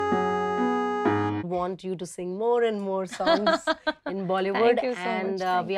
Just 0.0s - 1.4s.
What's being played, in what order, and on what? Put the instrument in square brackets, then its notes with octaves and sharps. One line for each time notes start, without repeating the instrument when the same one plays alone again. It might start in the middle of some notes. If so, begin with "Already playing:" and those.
Already playing: [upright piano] F#2 [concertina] G#4
[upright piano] F#3
B3
G#2